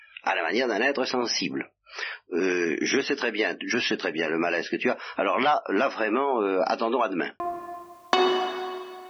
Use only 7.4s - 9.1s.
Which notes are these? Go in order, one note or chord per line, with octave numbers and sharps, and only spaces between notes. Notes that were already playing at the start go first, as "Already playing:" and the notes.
Already playing: F4
F#4